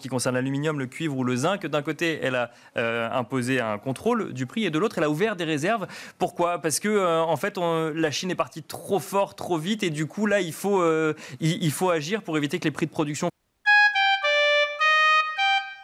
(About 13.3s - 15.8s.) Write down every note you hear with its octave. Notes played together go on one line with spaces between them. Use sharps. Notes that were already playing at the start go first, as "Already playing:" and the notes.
G#5
G5
D5
D#5
G5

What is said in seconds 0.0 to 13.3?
qui concerne l'aluminium, le cuivre ou le zinc. D'un côté, elle a imposé un contrôle du prix et de l'autre, elle a ouvert des réserves. Pourquoi? Parce que euh, en fait, la Chine est partie trop fort, trop vite, et du coup là, il faut, euh, il, faut agir pour éviter que les prix de production